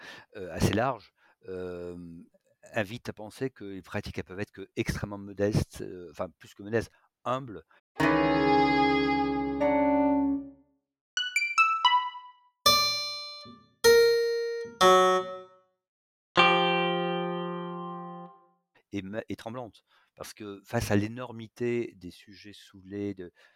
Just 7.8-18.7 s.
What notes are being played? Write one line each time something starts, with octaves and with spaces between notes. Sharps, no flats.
C#2 D#3 E3 G#4 A6 D#7
C#4 D4 F#5 A#5
F#6
D7
E6
B5
D5
A#4
F#3
F3 G4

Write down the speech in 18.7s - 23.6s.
et, tremblantes. Parce que face à l'énormité des sujets soulés, de,